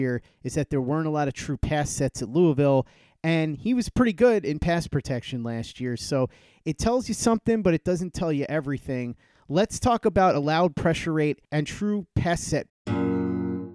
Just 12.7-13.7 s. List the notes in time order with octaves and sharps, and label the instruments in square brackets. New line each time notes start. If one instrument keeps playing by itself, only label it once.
[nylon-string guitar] F#2 A#2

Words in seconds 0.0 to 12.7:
year is that there weren't a lot of true pass sets at Louisville. and he was pretty good in pass protection last year. So it tells you something, but it doesn't tell you everything. Let's talk about allowed pressure rate and true pass set